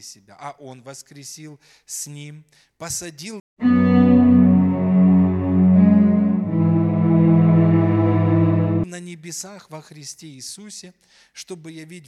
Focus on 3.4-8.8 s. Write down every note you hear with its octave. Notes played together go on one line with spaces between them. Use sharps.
F#2 C#3 F#3 B3
G#3
G#2 E3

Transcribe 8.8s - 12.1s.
на небесах во Христе Иисусе, чтобы явить